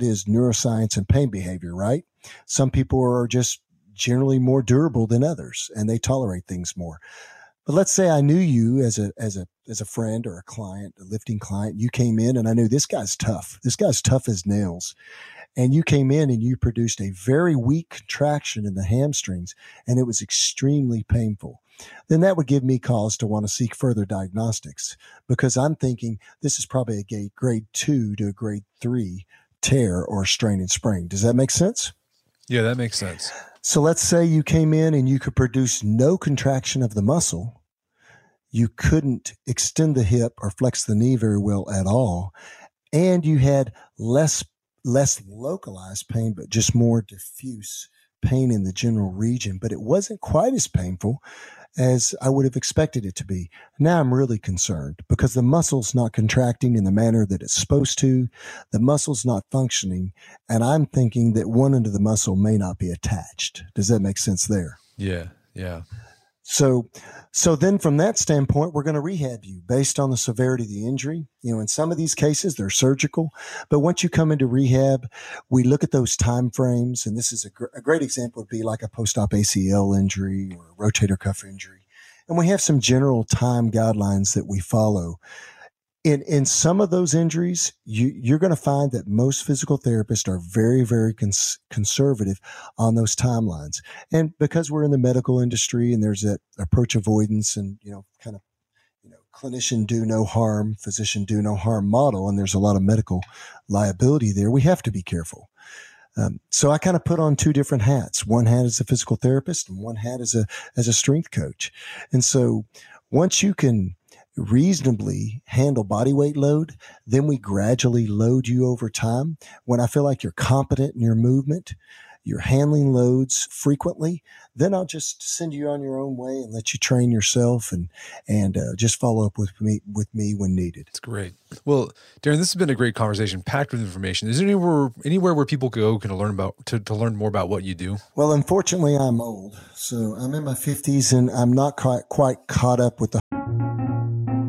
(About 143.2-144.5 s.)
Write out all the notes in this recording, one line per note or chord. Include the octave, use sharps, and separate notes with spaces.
C#4
A#2
C#4
C4
A#2 C#4
A#2 C4